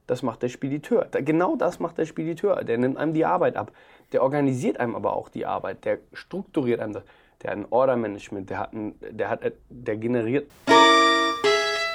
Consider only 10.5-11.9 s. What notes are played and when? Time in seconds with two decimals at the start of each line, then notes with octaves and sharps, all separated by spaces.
10.67 C#4 E4 A#4 D6 A#6
11.44 G#4 E5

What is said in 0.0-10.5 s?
das macht der Spediteur. Genau das macht der Spediteur. Der nimmt einem die Arbeit ab. Der organisiert einem aber auch die Arbeit. Der strukturiert einem das. Der hat ein Order-Management. Der, der, der generiert